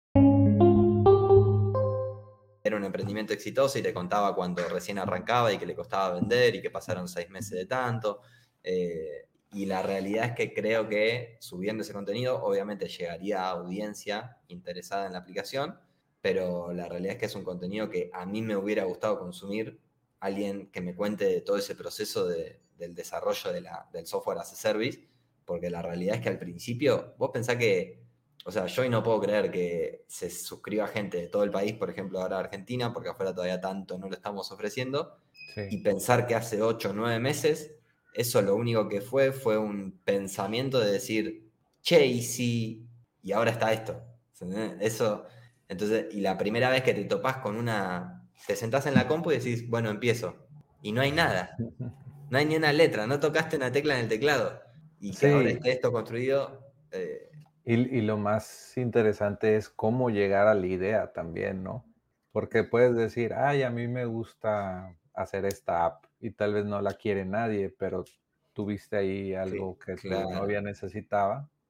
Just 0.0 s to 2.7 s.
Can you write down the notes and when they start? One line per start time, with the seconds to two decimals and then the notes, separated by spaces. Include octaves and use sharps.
0.15 G#2 C#4
0.46 G#3
0.60 F4
0.76 G#2
1.06 G#2 G4
1.29 G4
1.36 G#2
1.75 C5